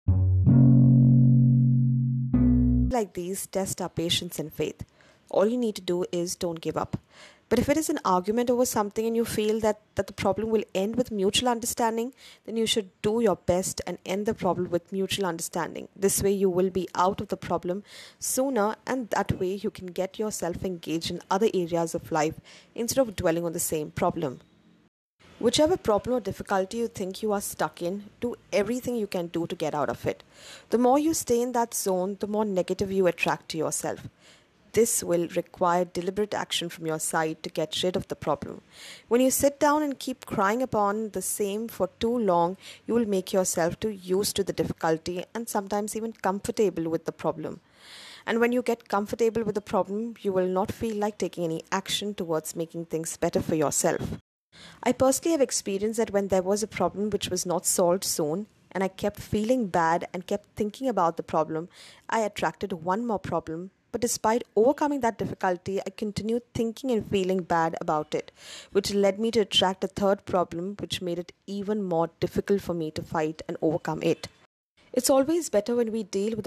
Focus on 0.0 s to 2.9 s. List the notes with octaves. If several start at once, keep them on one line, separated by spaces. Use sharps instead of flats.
F#2
C3 F#3 A#3 C#4
B1 B3